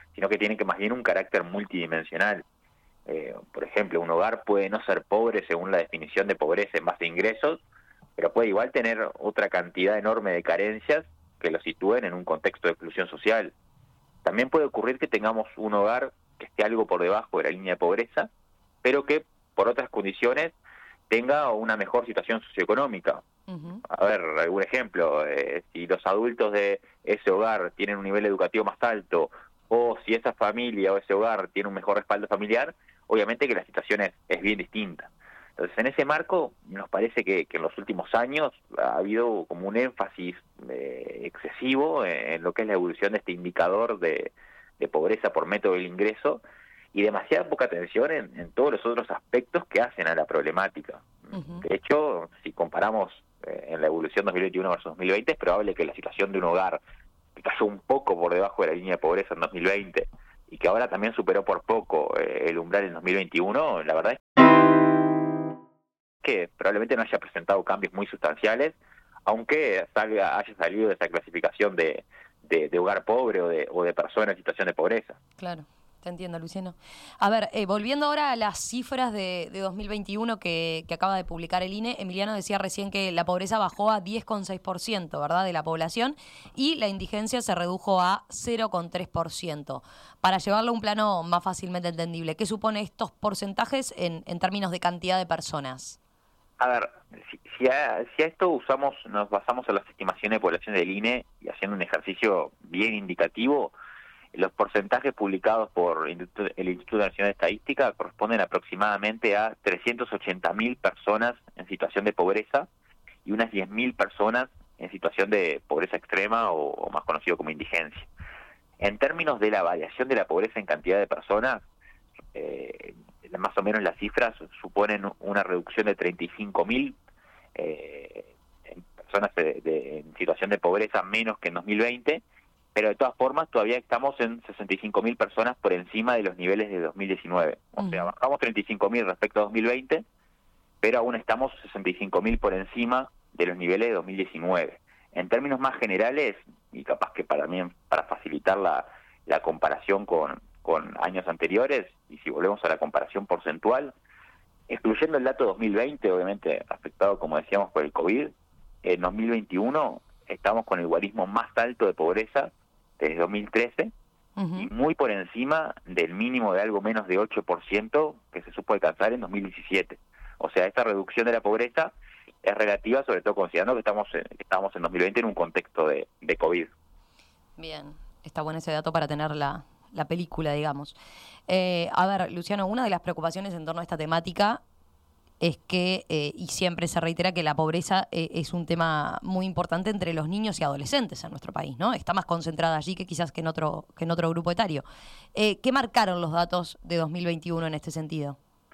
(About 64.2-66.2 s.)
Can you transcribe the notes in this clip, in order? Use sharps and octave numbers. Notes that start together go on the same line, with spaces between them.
D#3 C4 D#4 E4 G4 B4